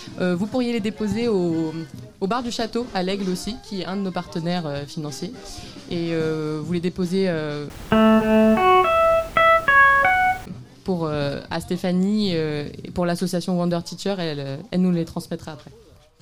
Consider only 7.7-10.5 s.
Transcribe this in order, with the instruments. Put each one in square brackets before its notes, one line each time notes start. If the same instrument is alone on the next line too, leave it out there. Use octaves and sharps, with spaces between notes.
[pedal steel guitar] A3
A3
F#4
E5
E5
C#5
F#5